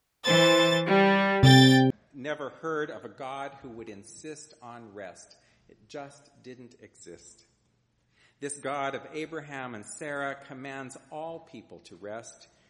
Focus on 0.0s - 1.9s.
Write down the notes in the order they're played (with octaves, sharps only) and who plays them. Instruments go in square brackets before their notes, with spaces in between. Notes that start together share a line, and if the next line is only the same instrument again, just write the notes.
[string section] E3 C5 A6
G3
[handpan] C3 [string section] G5 A6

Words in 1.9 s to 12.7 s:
never heard of a God who would insist on rest. It just didn't exist. This God of Abraham and Sarah commands all people to rest,